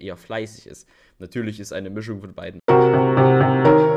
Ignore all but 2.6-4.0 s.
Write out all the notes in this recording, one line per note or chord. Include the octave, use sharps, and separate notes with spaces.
C3 F#4 A#4
C3
C3
C3
D#3 A#4 C#5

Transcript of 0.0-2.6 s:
eher fleißig ist. Natürlich ist eine Mischung von beiden